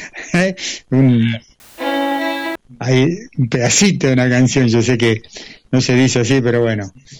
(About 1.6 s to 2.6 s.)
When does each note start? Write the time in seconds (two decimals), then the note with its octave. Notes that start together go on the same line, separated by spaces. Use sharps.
1.78 C#4 E4
2.18 E4